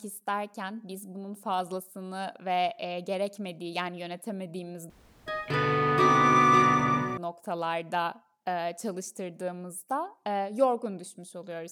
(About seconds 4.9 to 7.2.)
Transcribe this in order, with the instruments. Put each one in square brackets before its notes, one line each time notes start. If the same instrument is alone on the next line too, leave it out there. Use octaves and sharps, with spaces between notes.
[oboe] D#5 [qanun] G#5
[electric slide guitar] B2 D3 [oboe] B3 [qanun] A4 B4
[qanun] C4 D#4 F#4 [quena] D6
[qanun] F#3 D5 A#5